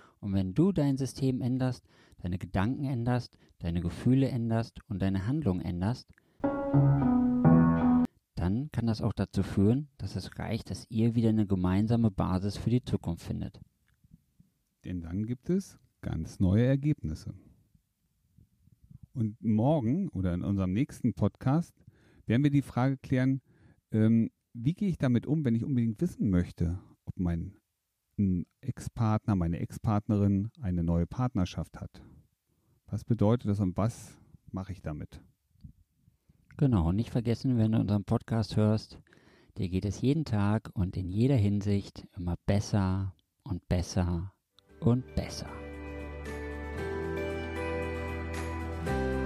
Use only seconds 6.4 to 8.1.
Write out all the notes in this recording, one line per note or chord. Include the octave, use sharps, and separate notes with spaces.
C#4
C#2
B3
E2
B3